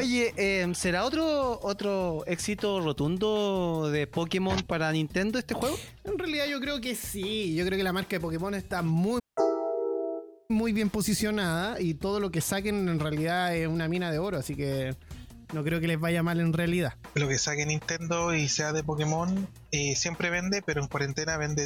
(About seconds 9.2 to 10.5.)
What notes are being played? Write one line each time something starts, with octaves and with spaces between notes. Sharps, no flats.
E4 G4 G#4 A#4 E5